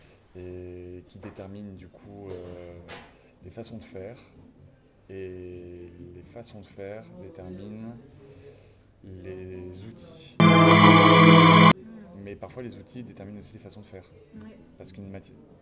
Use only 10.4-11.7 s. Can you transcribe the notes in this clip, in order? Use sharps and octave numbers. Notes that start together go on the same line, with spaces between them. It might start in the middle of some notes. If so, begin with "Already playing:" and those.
Already playing: G#2 E3 C6 D6
B5 C#6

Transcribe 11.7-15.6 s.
hmm, Mais parfois, les outils déterminent aussi les façons de faire. ouais. Parce qu'une matière,